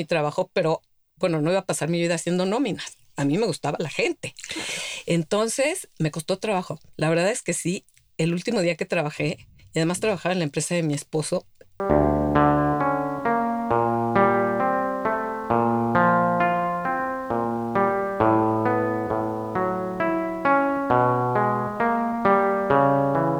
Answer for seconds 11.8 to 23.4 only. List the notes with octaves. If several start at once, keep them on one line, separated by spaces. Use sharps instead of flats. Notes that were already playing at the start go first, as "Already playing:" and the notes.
Already playing: G3
D2
D3
C#4
A#3
A#2
G3
C4
A3
A#2
F3
F4
C4
A#2
G3
A2
B3
A2
F#3
E4
C#4
B2
G#3
A#3
G3
C#3
E3